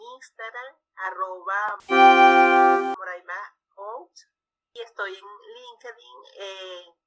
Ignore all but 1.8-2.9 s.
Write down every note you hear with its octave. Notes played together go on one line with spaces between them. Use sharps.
C4 F4 G4 G5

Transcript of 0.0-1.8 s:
Instagram, arroba